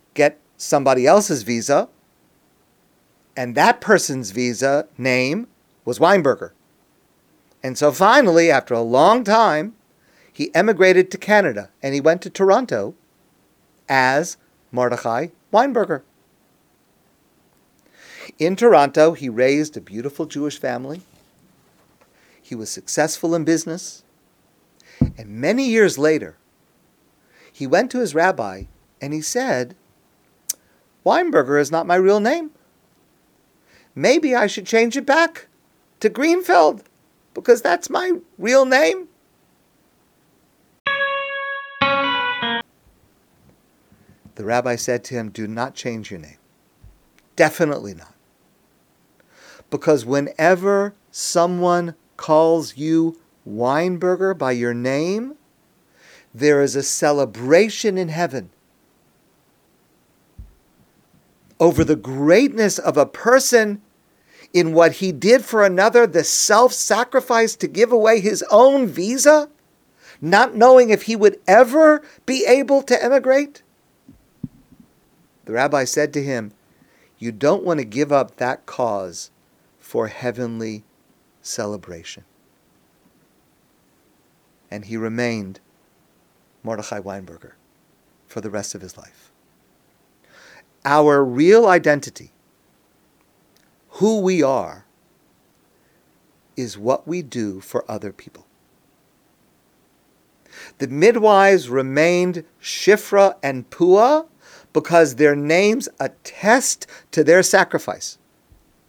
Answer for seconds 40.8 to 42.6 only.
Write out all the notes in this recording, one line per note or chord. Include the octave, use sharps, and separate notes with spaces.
C#5
C#4
B4
A#3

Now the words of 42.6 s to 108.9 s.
The rabbi said to him, Do not change your name. Definitely not. Because whenever someone calls you Weinberger by your name, there is a celebration in heaven over the greatness of a person in what he did for another, the self sacrifice to give away his own visa, not knowing if he would ever be able to emigrate? The rabbi said to him, You don't want to give up that cause for heavenly celebration. And he remained Mordechai Weinberger for the rest of his life. Our real identity, who we are, is what we do for other people. The midwives remained Shifra and Pua because their names attest to their sacrifice